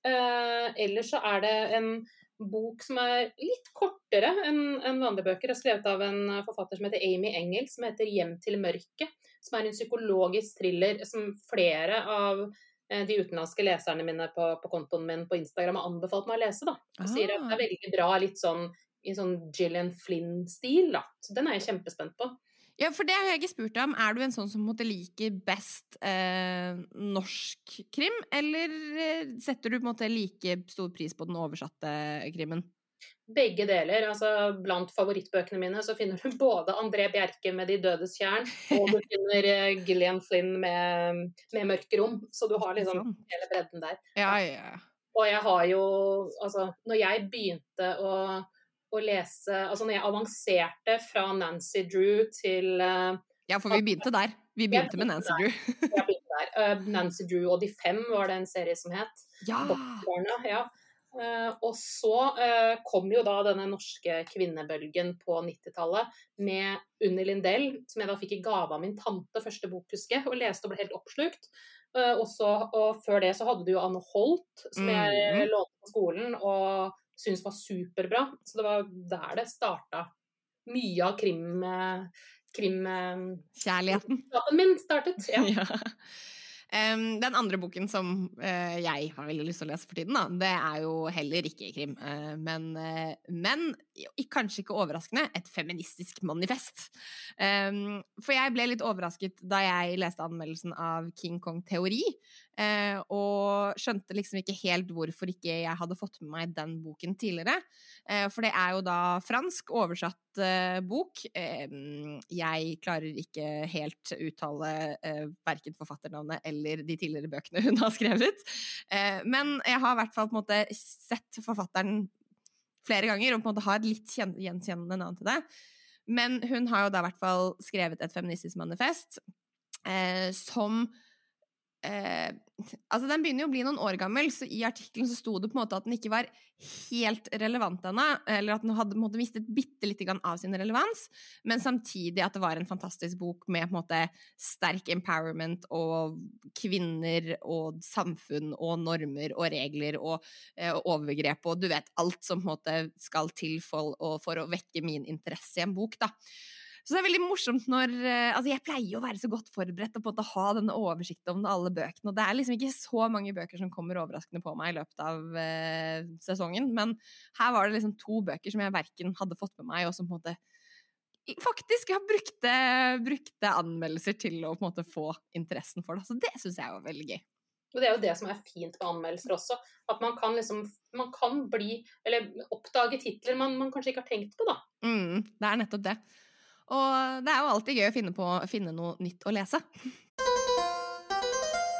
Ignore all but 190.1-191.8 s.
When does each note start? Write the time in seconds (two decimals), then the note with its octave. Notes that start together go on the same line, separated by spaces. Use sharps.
190.19 C5
190.26 B4
190.36 C5
190.47 B4
190.57 F4
191.10 G4
191.22 B4
191.32 C5
191.42 D#5
191.54 F5